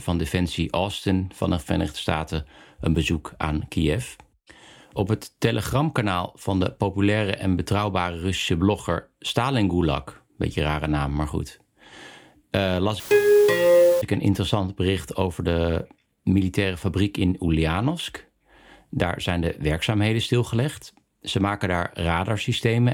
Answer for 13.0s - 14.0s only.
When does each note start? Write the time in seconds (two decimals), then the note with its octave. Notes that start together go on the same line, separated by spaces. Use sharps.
13.11 G#4
13.48 F3